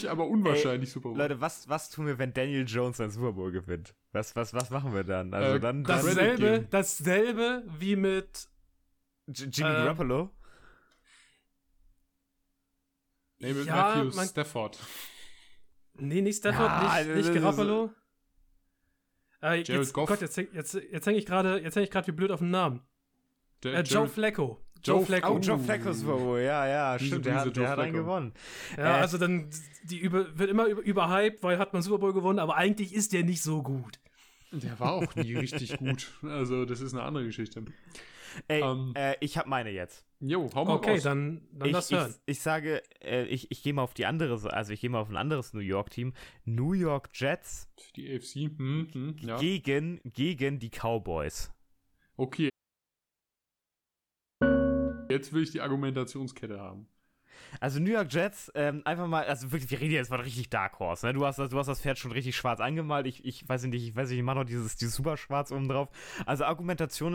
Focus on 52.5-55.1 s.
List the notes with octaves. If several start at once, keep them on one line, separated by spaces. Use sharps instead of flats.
D2 A#3 C4 C#5 F#6